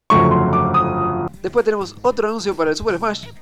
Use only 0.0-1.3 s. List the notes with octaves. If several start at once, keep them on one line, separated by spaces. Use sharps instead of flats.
G1 F2 C#3 F#3 A3 C#6
C6
D6
D#6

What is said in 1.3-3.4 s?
después tenemos otro anuncio para el Super Smash,